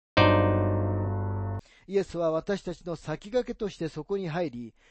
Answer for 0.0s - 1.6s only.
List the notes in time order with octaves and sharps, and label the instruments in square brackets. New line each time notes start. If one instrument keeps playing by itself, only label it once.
[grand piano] G1 G2 F#3 [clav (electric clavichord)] D#4 C5 D5